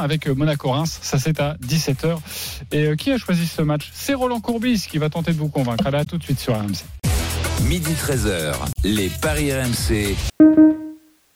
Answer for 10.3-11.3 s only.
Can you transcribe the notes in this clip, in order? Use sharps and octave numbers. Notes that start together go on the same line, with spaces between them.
D#4
D#4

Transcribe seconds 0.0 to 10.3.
avec euh, Monaco-Reims. Ça, c'est à 17h. Et euh, qui a choisi ce match? C'est Roland Courbis qui va tenter de vous convaincre. Allez, à tout de suite sur RMC. Midi 13h, les Paris RMC.